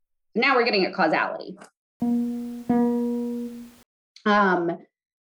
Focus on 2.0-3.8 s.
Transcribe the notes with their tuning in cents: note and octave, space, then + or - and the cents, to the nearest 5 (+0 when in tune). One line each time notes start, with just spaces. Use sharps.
A#3 +45
A#3 +45